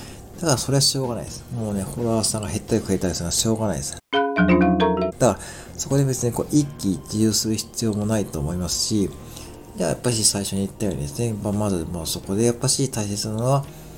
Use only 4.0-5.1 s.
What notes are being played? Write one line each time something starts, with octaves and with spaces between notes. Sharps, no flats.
C#4 G#4 F5 B5 F#6
E2 F3 F#3 D4 E5
C#4 D4 F4 C5
F#3 D#4 F5
A4 A#4 E5 A#5 C#6
F#4 E5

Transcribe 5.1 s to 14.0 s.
だから、そこで別にこう一喜一憂する必要もないと思いますし、じゃあやっぱし最初に言ったようにですね、まあ、まずもうそこでやっぱし大切なのは